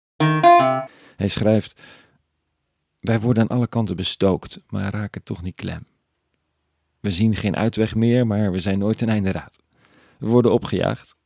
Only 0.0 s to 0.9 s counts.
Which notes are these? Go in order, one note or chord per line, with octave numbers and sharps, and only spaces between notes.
D#3
F4
C3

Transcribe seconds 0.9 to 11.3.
Hij schrijft: Wij worden aan alle kanten bestookt, maar raken toch niet klem. We zien geen uitweg meer, maar we zijn nooit een einde raad. We worden opgejaagd,